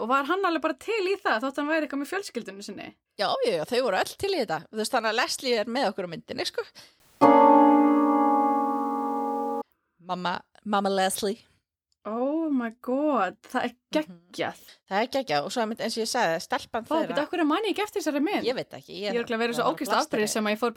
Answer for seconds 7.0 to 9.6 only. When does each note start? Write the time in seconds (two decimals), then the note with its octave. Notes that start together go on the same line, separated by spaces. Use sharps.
7.21 A#3 C#4 D4 G#4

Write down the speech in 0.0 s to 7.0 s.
Og var hann alveg bara til í það þótt hann væri eitthvað með fjölskyldunni sinni? já, já, já, þau voru öll til í þetta þú veist þannig að Leslie er með okkur á myndinni sko.